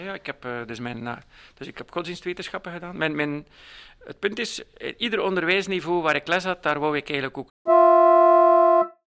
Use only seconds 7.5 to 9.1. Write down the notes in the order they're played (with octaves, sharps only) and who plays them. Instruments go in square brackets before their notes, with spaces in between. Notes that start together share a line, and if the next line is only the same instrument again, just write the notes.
[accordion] F4 E5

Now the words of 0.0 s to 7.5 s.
ja. ik heb, eh, dus, mijn, na- dus ik heb godsdienstwetenschappen gedaan. Mijn, mijn, het punt is, eh, ieder onderwijsniveau waar ik les had, daar wou ik eigenlijk ook